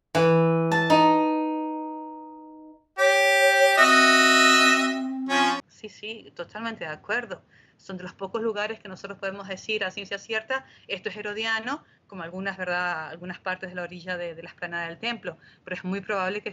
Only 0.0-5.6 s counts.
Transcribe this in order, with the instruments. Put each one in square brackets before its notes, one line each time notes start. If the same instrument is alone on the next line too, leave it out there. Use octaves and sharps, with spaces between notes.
[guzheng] E3
A5
D#4
[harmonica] G4 [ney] C#5
[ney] C4 [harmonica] F#4 D#5 E5
[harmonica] F3 C#4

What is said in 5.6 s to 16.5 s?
Sí, sí, totalmente de acuerdo. Son de los pocos lugares que nosotros podemos decir a ciencia cierta, esto es herodiano, como algunas, ¿verdad? algunas partes de la orilla de, la esplanada del templo, pero es muy probable que